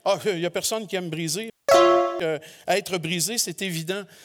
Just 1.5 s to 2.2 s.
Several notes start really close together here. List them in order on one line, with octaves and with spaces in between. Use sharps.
C#5 E5 F4